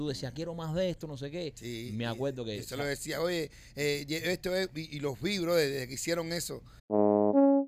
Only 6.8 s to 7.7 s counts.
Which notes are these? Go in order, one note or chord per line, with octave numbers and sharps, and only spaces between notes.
G#2
C#4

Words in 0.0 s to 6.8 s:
tú decías, quiero más de esto, no sé qué. Sí, Me acuerdo que... Eso lo decía, oye, eh, y- esto es, y, y los vi, bro, desde que hicieron eso,